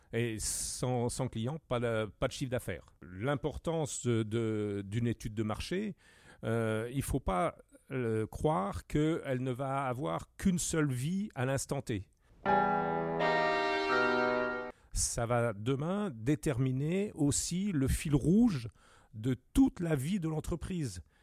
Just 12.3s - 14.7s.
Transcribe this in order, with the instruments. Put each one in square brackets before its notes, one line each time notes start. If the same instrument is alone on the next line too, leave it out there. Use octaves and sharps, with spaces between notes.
[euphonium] E2 [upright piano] G3 G#5
[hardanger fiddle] D#4 G4 [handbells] D#5 F5 A#5
[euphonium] B2 [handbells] E6 F6 A#6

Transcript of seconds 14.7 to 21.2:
Ça va demain déterminer aussi le fil rouge de toute la vie de l'entreprise.